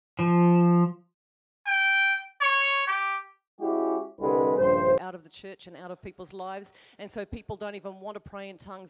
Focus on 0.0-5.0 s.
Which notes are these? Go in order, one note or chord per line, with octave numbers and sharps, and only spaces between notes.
F3
G5
C#5
G4
G#3 C#4 E4 F#4 G4
C2 D3 G3 G#3 B4
A#1 G2 C#3 C5